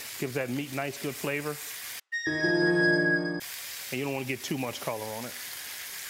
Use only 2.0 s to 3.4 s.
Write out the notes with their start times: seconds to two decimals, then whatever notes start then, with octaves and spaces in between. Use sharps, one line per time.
2.12 A#6
2.26 D#3 D#4 G#6
2.44 F3 F4
2.61 D#3 D#4
2.79 D4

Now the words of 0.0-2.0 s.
gives that meat nice, good flavor,